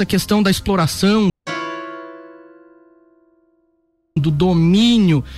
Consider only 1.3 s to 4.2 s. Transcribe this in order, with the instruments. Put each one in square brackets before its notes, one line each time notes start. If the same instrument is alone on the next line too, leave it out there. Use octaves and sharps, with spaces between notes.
[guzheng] E4 F4 B4 C#5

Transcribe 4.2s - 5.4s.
do domínio,